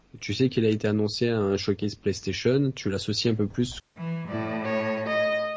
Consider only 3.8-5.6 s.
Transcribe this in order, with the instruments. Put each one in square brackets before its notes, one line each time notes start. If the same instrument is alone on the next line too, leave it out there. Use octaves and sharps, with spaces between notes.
[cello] E3
[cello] A2 [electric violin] E4 D5
[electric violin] C#5
D#5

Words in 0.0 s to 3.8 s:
tu sais qu'il a été annoncé à un showcase PlayStation, tu l'associes un peu plus